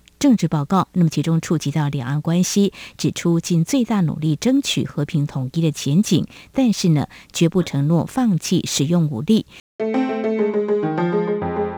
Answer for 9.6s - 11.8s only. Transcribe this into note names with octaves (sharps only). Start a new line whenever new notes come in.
A3
C4
A3
A3
G#3
G#3
G#3
D#3
F3
G#3
G#3
F2
G#3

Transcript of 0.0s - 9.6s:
政治报告，那么其中触及到两岸关系，指出尽最大努力争取和平统一的前景，但是呢，绝不承诺放弃使用武力。